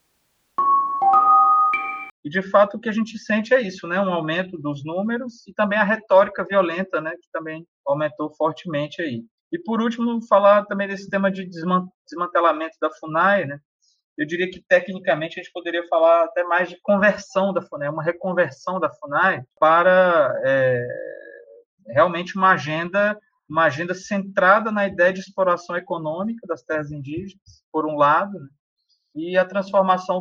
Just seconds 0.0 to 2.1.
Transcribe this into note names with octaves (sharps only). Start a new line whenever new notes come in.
C#6
G5
D#6
D7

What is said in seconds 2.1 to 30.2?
E, de fato, o que a gente sente é isso, né? um aumento dos números e também a retórica violenta, né? que também aumentou fortemente aí. E, por último, falar também desse tema de desmantelamento da FUNAI, né? eu diria que tecnicamente a gente poderia falar até mais de conversão da FUNAI, uma reconversão da FUNAI para é, realmente uma agenda, uma agenda centrada na ideia de exploração econômica das terras indígenas, por um lado, né, e a transformação